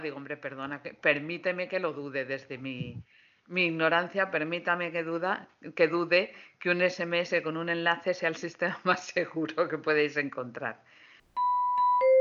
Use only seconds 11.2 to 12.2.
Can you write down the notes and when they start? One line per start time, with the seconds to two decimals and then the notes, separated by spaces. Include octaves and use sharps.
11.37 B5
11.78 B5
12.01 C5